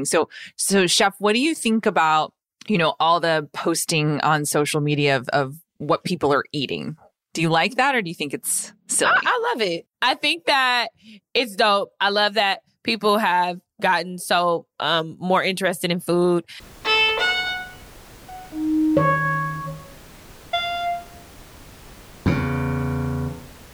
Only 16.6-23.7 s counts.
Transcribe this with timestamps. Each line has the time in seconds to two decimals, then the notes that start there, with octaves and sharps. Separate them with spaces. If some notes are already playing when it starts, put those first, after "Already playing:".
16.85 A4
17.19 F#5
18.28 F#5
18.52 D#4
18.97 D#3 C#5
20.53 F5
22.26 E2 C#3